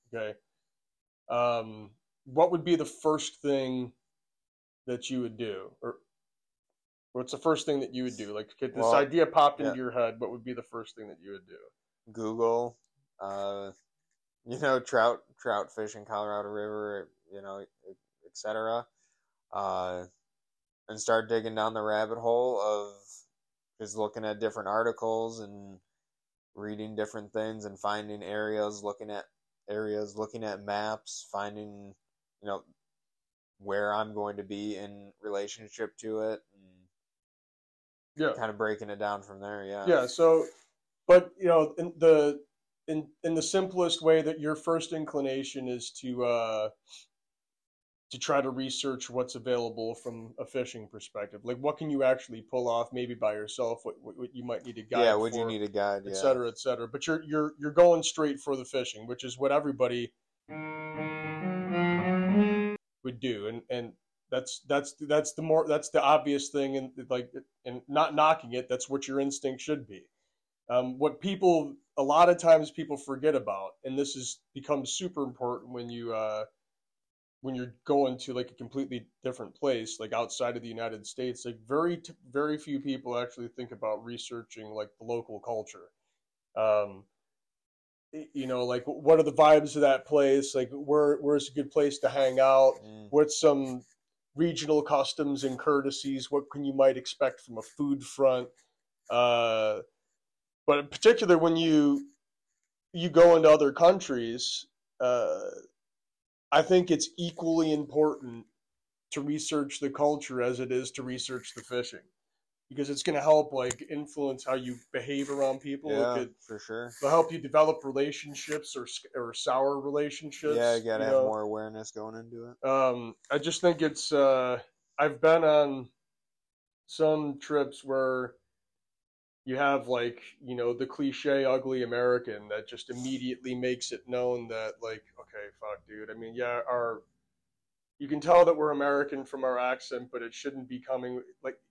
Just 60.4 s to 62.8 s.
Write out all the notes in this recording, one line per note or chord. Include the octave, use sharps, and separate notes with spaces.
D#3
D#3
F#3
F3
F#3
G#3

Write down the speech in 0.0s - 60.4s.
Okay. Um, what would be the first thing that you would do, or what's the first thing that you would do? Like, get this Well, idea popped into your head. What would be the first thing that you would do? Google, uh, you know, trout trout fish in Colorado River, you know, etc. Uh, and start digging down the rabbit hole of just looking at different articles and reading different things and finding areas, looking at areas, looking at maps, finding, you know, where I'm going to be in relationship to it, and Yeah. kind of breaking it down from there. Yeah. Yeah. So, but you know, in the in in the simplest way that your first inclination is to uh, to try to research what's available from a fishing perspective. Like, what can you actually pull off, maybe by yourself? What what, what you might need a guide. Yeah. Would you need a guide? et Yeah. cetera, et cetera. But you're you're you're going straight for the fishing, which is what everybody